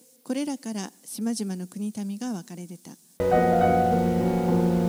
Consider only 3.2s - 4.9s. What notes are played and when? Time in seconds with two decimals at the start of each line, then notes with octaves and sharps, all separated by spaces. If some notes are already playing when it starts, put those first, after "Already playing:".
Already playing: F#2 B4 D#5
3.31 F3 A#3 D#5 F#5
3.52 F5
3.61 F#2 D#5 F#5
3.91 F3 A#3
4.19 F#2
4.48 F3 A#3